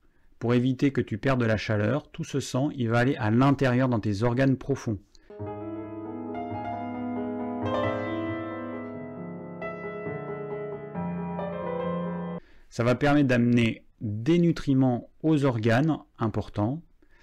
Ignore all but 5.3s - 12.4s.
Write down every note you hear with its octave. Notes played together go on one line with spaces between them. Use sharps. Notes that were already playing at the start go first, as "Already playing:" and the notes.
Already playing: G#3
G#2
G#4
E4
A4
E4
B3 A4
G#3
F5
G#2 G#5
F5
B3
B3
G#3
B3
G#2 C5
D5
G#2 E5
E4
G#2
B3
G#3
D3
F3
F3
G#3 E5
G#3
D3
G#3
G#3
G#3
F2
G#3
G#3 D5
C5
F3 B4
F2 C5
G#3